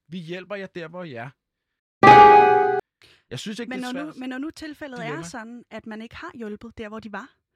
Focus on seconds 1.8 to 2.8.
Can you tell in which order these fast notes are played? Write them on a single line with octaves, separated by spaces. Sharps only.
G4 G#4 F#5